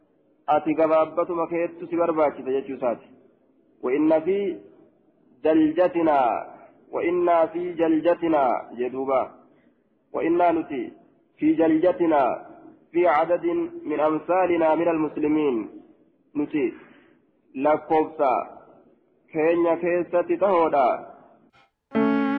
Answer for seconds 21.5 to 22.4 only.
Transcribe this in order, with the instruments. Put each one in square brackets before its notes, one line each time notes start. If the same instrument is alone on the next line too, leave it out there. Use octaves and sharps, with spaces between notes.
[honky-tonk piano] A3 [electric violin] C#4